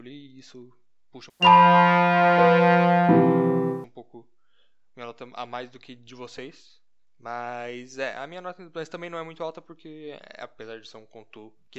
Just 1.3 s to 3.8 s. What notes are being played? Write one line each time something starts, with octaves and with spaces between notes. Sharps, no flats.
F3 A5 B5 F7
B4
C3 E3